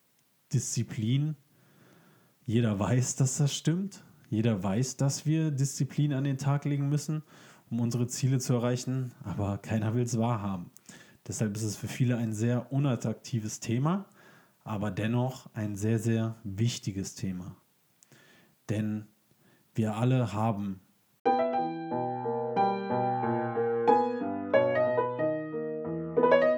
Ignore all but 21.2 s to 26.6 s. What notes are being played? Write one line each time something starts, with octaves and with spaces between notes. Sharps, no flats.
B3 G5
E5
G5
E3
B2
A#3
G3 G5
B2
A#2
A#3
B3 G#5
G2
B2 C#5
D#5
B2
B4
D#3 D#5
A#3
E2
B3
B4
C#5
D#5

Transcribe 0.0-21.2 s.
Disziplin. Jeder weiß, dass das stimmt. Jeder weiß, dass wir Disziplin an den Tag legen müssen, um unsere Ziele zu erreichen, aber keiner will es wahrhaben. Deshalb ist es für viele ein sehr unattraktives Thema, aber dennoch ein sehr, sehr wichtiges Thema. Denn wir alle haben